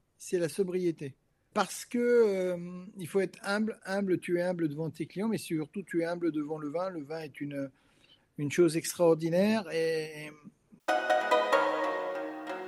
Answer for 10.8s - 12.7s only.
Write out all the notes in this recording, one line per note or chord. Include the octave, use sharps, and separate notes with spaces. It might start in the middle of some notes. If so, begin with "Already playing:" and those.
B2 D#5 F#5
D#5 F#5
G#3 B3
B4 D#5
D#3 A#4 C#5
F#3 A#3
D#3
F#3 A#3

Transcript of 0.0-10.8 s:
c'est la sobriété. Parce que euh, il faut être humble. Humble, tu es humble devant tes clients, mais surtout tu es humble devant le vin. Le vin est une, une chose extraordinaire et,